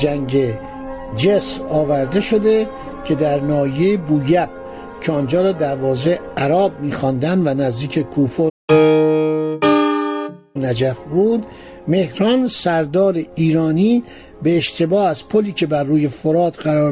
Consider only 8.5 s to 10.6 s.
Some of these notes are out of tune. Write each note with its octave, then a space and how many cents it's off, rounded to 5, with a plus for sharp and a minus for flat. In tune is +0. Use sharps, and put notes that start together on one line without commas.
D#3 +0 G#5 +0
D4 +20 G#4 -40 A5 +40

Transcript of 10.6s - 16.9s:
نجف بود مهران سردار ایرانی به اشتباه از پلی که بر روی فرات قرار